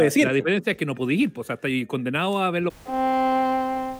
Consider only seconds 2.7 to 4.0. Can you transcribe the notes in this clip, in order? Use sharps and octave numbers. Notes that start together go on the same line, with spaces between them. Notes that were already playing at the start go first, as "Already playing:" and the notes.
C4